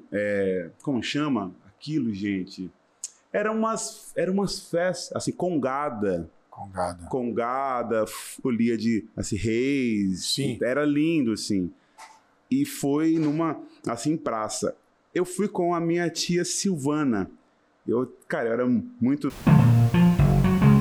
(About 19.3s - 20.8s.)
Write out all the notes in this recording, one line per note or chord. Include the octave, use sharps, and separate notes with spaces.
D3 F3 G#3 A3
A#2
F3
F#1
F#3
C#3 G#3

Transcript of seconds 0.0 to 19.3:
é, como chama? Aquilo, gente. Eram umas, eram umas festas, assim, congada Congada. congada, folia de assim, reis. Sim. Era lindo, assim. E foi numa, assim, praça. Eu fui com a minha tia Silvana. Eu, cara, eu era muito